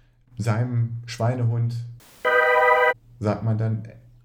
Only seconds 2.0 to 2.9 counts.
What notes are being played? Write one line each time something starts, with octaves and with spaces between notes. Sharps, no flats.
B4 D#5 G5 B5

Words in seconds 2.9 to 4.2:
sagt man dann,